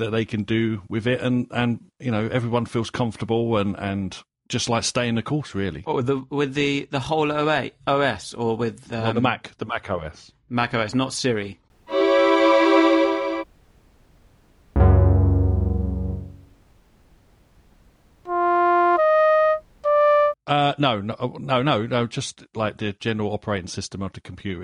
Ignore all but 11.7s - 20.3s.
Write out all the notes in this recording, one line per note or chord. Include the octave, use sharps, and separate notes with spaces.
E4 G4 C#5 D6
C#2 F#2
F4
D#5
D5